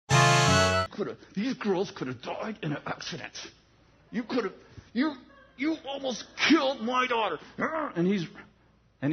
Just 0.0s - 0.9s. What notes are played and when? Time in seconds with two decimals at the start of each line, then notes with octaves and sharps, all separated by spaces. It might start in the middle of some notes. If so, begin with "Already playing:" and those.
0.11 C3 D#3 F#3 A3 C#4 F4 D#5 A5
0.47 F#2 E5 F#6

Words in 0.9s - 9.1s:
could have, these girls could have died in an accident. You could have, you, you almost killed my daughter. And he's, and